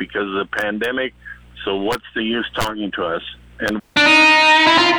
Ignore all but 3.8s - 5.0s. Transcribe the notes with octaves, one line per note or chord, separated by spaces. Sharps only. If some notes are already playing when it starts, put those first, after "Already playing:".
D4
D#4
E4
F4